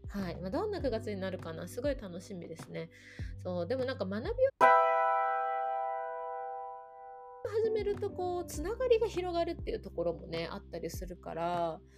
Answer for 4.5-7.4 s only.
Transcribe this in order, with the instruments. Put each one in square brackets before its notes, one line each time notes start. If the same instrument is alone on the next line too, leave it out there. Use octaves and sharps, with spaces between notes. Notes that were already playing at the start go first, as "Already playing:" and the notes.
[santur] B4 E5 G5 B5